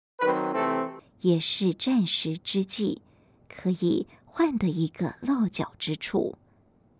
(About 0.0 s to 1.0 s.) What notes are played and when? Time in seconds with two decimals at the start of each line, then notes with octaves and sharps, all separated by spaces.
0.20 D#3 F#3 C4 B4
0.53 C3 E3 A3 C4 A4